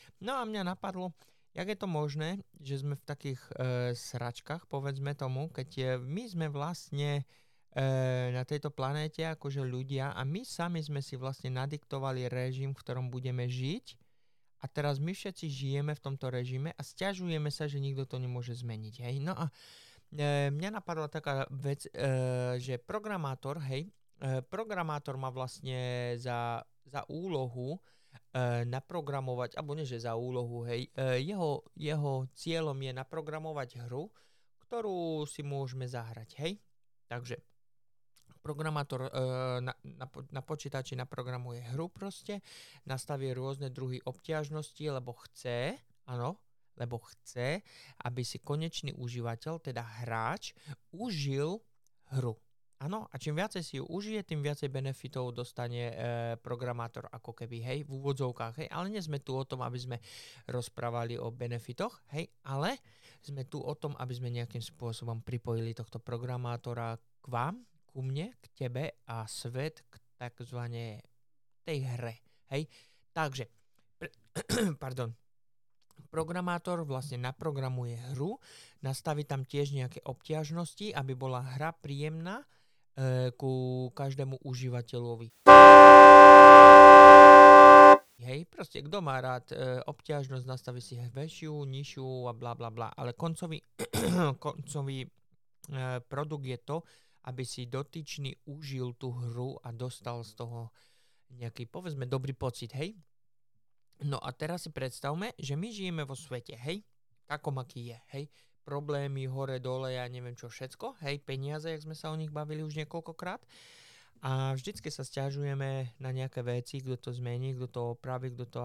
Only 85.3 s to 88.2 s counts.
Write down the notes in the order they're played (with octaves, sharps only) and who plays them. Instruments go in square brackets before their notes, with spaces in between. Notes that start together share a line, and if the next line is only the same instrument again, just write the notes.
[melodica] D4 G4 C5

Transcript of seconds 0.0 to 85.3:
No a mňa napadlo, Jak je to možné, že sme v takých e, sračkách, povedzme tomu, keď je, my sme vlastne e, na tejto planéte akože ľudia a my sami sme si vlastne nadiktovali režim, v ktorom budeme žiť a teraz my všetci žijeme v tomto režime a stiažujeme sa, že nikto to nemôže zmeniť. Hej? No a e, mňa napadla taká vec, e, že programátor, hej, e, programátor má vlastne za, za úlohu E, naprogramovať, alebo nie že za úlohu, hej, e, jeho, jeho cieľom je naprogramovať hru, ktorú si môžeme zahrať, hej. Takže programátor e, na, na, na počítači naprogramuje hru proste, nastaví rôzne druhy obťažnosti, lebo chce, áno, lebo chce, aby si konečný užívateľ, teda hráč, užil hru. Áno, a čím viacej si ju užije, tým viacej benefitov dostane e, programátor ako keby, hej, v úvodzovkách, hej, ale nie sme tu o tom, aby sme rozprávali o benefitoch, hej, ale sme tu o tom, aby sme nejakým spôsobom pripojili tohto programátora k vám, ku mne, k tebe a svet k takzvané tej hre, hej. Takže, pre, pardon, programátor vlastne naprogramuje hru, nastaví tam tiež nejaké obťažnosti, aby bola hra príjemná, ku každému užívateľovi.